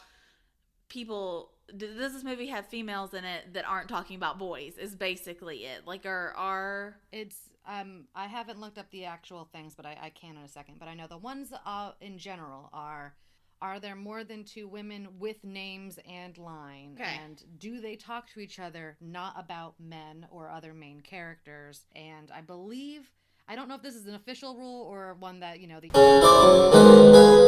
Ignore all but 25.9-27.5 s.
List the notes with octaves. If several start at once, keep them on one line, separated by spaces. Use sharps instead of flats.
C#3 C#4
E4 C5 D5 D6
F#3
D#3 G#3 B3 B4 C5
G#4 B4 F5